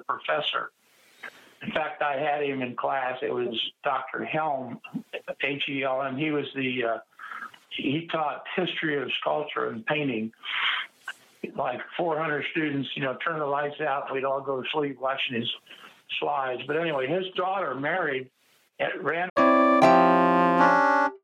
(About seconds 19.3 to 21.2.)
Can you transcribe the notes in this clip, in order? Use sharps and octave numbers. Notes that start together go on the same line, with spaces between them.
C4 E4 C#5 D5
F3 G4 E5 G5
C#4 D4